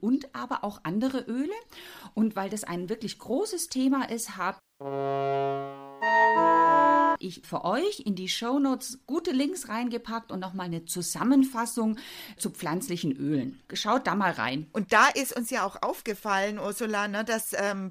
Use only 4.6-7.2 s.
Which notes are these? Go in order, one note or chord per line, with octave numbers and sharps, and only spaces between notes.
C#3
A3 A#5
E3 E4
D4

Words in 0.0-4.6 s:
und aber auch andere Öle. Und weil das ein wirklich großes Thema ist, habe